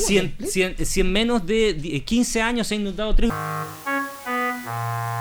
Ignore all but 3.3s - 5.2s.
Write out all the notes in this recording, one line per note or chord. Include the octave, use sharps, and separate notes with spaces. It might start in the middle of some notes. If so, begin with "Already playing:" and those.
Already playing: G#2 D#3
C#4 C#5
B3 B4
A#2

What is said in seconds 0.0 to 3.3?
Si en, si en- si en menos de di- 15 años se ha inundado tres